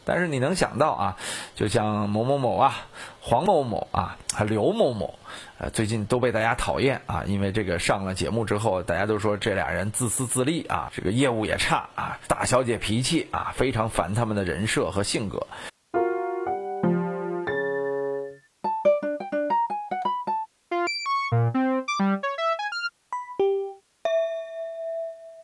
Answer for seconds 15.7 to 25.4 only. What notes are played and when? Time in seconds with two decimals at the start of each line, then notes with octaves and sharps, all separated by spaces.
15.94 F4 F#4 A#4
16.47 G3 F#5
16.83 F3
17.47 C#3 A6
18.64 A5
18.85 D5
19.02 D4
19.20 G5
19.32 D4
19.50 A#5
19.70 G#5
19.91 F#5
20.05 B5
20.27 A5
20.71 F4
20.87 D7
21.06 C#6
21.32 A#2
21.54 C4
21.88 D6
21.99 G3
22.23 C#5
22.38 E5
22.59 G#5
22.72 F6
23.13 B5
23.40 G4
24.05 E5